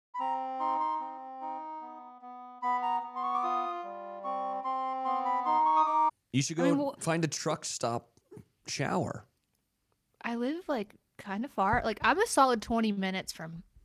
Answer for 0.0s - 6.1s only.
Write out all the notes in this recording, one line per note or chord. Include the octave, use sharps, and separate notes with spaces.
B5
C4 A#5
D#4 C6
C6
C4
D#4
B3
B3
B3 B5
A#5
B3
C6
C#6
D6
F4 D#6
G3
C4 C#6
C4 C6
B3 C6
B5
D#4 C6
C#6
D#6
D#4 D6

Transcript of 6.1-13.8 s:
You should go I mean, wh- find a truck stop shower. I live like kind of far. Like I'm a solid 20 minutes from